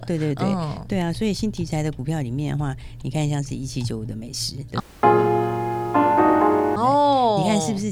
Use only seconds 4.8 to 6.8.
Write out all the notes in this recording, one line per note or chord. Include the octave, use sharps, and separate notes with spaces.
A#2 F#3 F4 G#4
D4 F4
D#4 F#4
F4 G#4